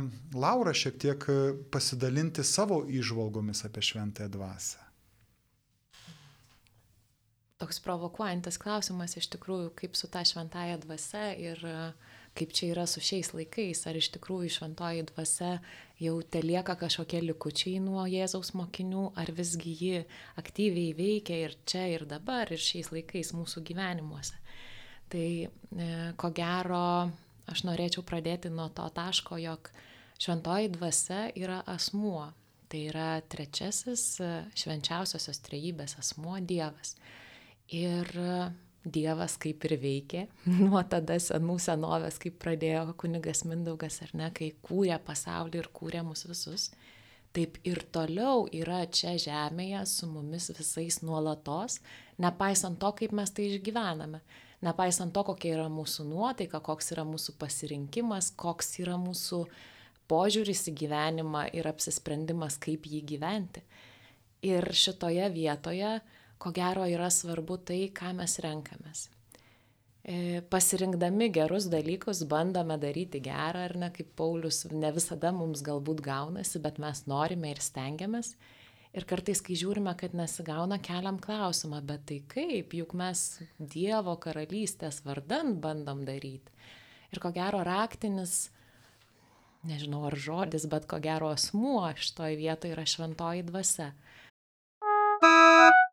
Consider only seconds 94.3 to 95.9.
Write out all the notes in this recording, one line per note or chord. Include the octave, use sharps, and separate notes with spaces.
G#4
E4 E5 D#6 E6
F#5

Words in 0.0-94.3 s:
Laurą šiek tiek pasidalinti savo įžvalgomis apie šventąją dvasę. Toks provokuojantis klausimas iš tikrųjų, kaip su ta šventąją dvasia ir kaip čia yra su šiais laikais, ar iš tikrųjų šventoji dvasia jau te lieka kažkokie likučiai nuo Jėzaus mokinių, ar visgi ji aktyviai veikia ir čia ir dabar, ir šiais laikais mūsų gyvenimuose. Tai e, ko gero Aš norėčiau pradėti nuo to taško, jog šventoji dvasia yra asmuo. Tai yra trečiasis e, švenčiausiosios trejybės asmuo Dievas. Ir Dievas kaip ir veikė nuo tada senų senovės, kaip pradėjo kunigas Mindaugas, ar ne, kai kūrė pasaulį ir kūrė mus visus. Taip ir toliau yra čia žemėje su mumis visais nuolatos, nepaisant to, kaip mes tai išgyvename nepaisant to, kokia yra mūsų nuotaika, koks yra mūsų pasirinkimas, koks yra mūsų požiūris į gyvenimą ir apsisprendimas, kaip jį gyventi. Ir šitoje vietoje, ko gero, yra svarbu tai, ką mes renkamės. E, pasirinkdami gerus dalykus bandome daryti gerą, ar ne, kaip Paulius, ne visada mums galbūt gaunasi, bet mes norime ir stengiamės. Ir kartais, kai žiūrime, kad nesigauna, keliam klausimą, bet tai kaip, juk mes Dievo karalystės vardan bandom daryti. Ir ko gero raktinis, nežinau ar žodis, bet ko gero asmuo šitoje vietoje yra šventoji dvasia.